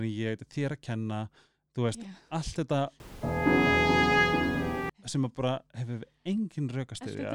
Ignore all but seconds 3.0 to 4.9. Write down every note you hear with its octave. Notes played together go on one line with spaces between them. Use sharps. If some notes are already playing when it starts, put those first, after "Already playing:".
E1 G#4
E2 C#3 F#3
E1
E2 C#3 F#3
E1
E2 C#3 F#3
E1 G4